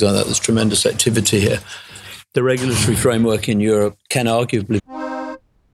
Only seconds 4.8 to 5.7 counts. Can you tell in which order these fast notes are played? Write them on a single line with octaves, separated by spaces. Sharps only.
C4 D#4 C5